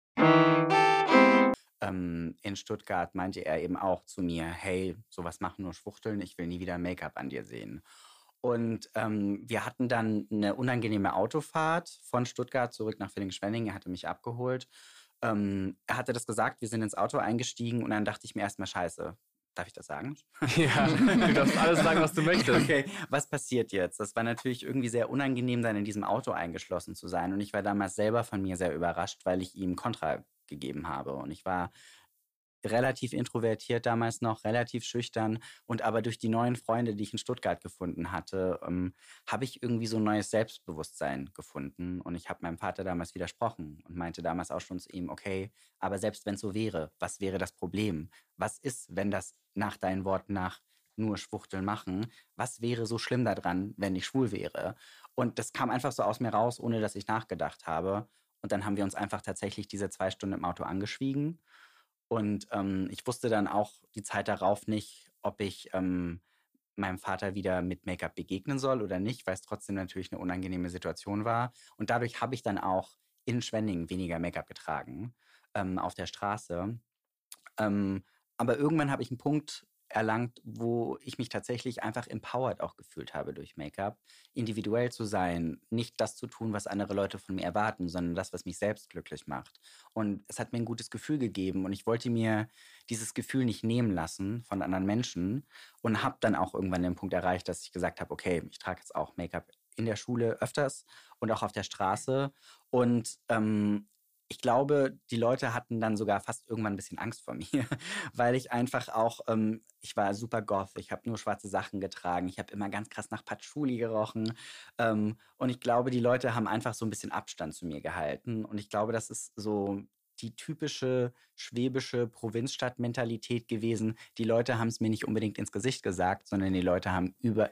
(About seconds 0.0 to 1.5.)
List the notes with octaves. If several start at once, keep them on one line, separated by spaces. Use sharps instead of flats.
D#3 E3
G4 A4
G#3 B3 C4 E4 G4